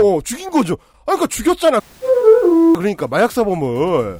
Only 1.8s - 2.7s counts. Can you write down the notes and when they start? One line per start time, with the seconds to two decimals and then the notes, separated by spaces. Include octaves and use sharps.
2.03 C5
2.13 B4
2.22 A4
2.32 B4
2.42 F4
2.48 E4